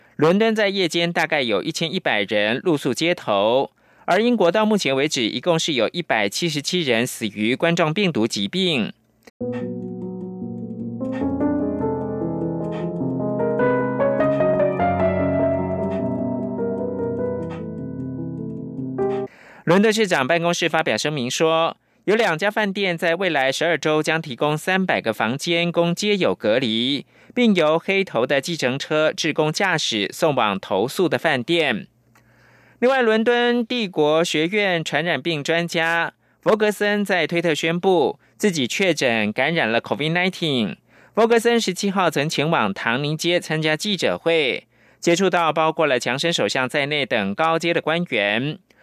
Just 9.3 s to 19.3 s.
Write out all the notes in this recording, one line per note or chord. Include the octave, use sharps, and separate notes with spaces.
A#2 B3
F#3
F#3
F#3
F#3
A#2
A3
A#2
G#3 C4
F2 C#4
F2 D4
G#3 G#4
C3 A4
G#3
E3
E3
G#3
F3
C3
G#3
G#3 A#4
C3 B4
G#3
G#3 C#5
C#3 D#5
F#3 D#5
D#5
F#3 D5
F#2 F5
F#3 E5
C#3
F#2
F#3
G3
B2
B2
G3
G3 A#4
G3 B4
B2 A#4
G3 B4
E3
A3
C3
C3
E3
A3
C3
C3
G#3 G4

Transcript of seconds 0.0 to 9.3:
伦敦在夜间大概有一千一百人露宿街头。而英国到目前为止，一共是有一百七十七人死于冠状病毒疾病。